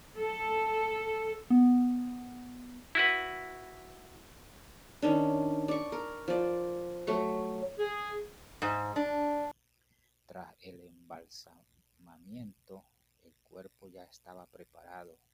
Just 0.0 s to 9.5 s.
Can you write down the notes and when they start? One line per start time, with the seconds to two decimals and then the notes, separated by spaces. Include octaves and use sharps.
0.16 A4
1.50 B3
2.95 E4 F#4 B4
5.02 D#3 C#4 D4
5.68 D5 C#6
5.92 A#4
6.28 F3 D5
7.07 F#3 A3 C#6
7.79 G#4
8.62 G#2
8.96 D4